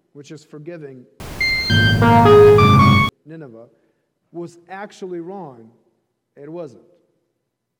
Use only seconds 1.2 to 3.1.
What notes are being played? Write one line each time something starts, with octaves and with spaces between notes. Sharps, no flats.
C7
G#1 A#2 G6
A#3
G#4
F#1 G#2 C3 D6
C#6